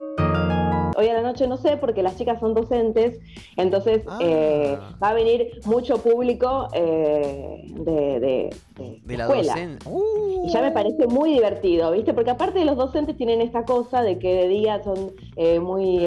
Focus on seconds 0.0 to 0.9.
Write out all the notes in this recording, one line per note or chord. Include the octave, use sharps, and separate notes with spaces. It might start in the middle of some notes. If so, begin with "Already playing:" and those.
Already playing: D#4 C#5
F2 D#3 A#3 D#5
F5
G#5
B5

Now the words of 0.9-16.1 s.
Hoy a la noche no sé, porque las chicas son docentes, entonces Ah. eh, va a venir mucho público eh, de, de- de- De la escuela. docente. Uh. Y ya me parece muy divertido, ¿viste? Porque aparte de los docentes tienen esta cosa de que de día son eh, muy